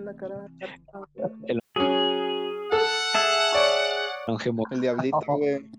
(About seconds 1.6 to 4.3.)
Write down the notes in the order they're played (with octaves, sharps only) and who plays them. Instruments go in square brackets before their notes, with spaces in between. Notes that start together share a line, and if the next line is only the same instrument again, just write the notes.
[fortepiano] F#3 C#4 [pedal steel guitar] G#4
[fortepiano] A4 [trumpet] F#5
[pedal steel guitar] G#4 E5 A5
[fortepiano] C#5 D5 C#6